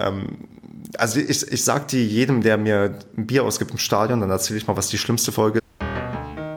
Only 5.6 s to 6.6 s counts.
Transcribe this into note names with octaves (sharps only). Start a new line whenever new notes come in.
D#1
B2
D2
D#3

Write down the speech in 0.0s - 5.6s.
ähm, also ich, ich sage die jedem, der mir ein Bier ausgibt im Stadion, dann erzähle ich mal, was die schlimmste Folge